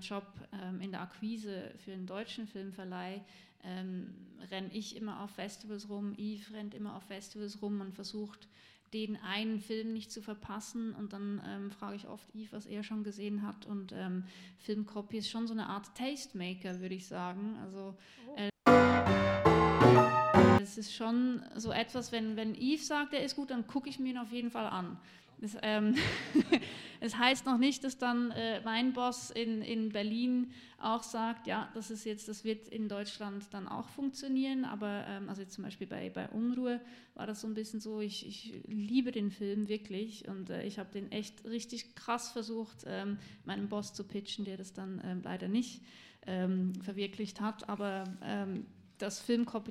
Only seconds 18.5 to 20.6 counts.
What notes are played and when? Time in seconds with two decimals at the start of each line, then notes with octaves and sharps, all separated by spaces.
18.66 F#1 D3 B3 B4 F5 D6
19.06 A#1 G2
19.45 D#2 E3 A4 C6
19.80 B2 D3 A#3 C4 F#4
19.95 D#5 A5 D#6
20.34 F2 G#2 F#3 B3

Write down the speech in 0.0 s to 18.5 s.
Job ähm, in der Akquise für einen deutschen Filmverleih ähm, renne ich immer auf Festivals rum, Yves rennt immer auf Festivals rum und versucht den einen Film nicht zu verpassen. Und dann ähm, frage ich oft Yves, was er schon gesehen hat. Und ähm, Filmcopy ist schon so eine Art Tastemaker, würde ich sagen. Also oh. äh,